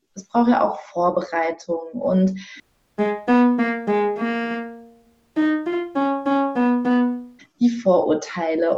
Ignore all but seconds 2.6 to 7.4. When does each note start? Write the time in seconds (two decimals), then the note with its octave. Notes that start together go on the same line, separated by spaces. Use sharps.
2.99 G#3
3.28 B3
3.58 A#3
3.88 G#3
4.18 A#3
5.37 D#4
5.66 F4
5.96 C#4
6.26 C#4
6.56 B3
6.85 B3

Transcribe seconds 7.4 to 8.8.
die Vorurteile.